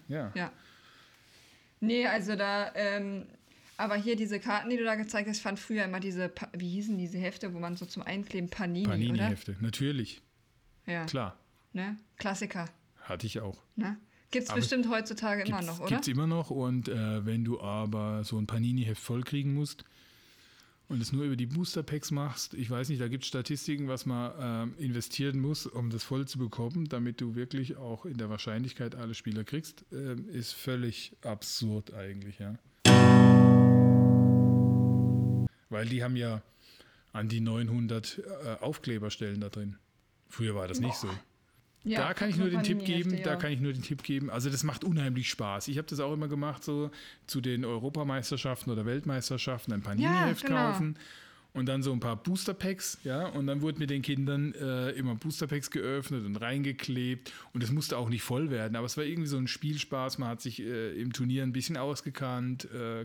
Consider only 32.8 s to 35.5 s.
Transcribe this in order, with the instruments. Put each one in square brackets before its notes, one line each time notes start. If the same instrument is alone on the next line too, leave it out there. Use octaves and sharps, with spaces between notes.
[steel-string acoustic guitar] G2 B2